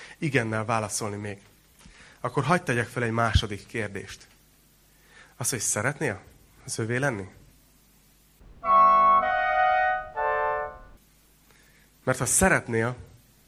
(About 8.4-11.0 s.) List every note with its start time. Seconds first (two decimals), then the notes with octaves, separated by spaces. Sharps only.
8.64 G3 B3 E5 C#6
9.21 D#5 F5 F#5
10.16 A4 C5 D5 D#5 F#5 A5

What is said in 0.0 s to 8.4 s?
igennel válaszolni még, akkor hagyd tegyek fel egy második kérdést. Az, hogy szeretnél az övé lenni?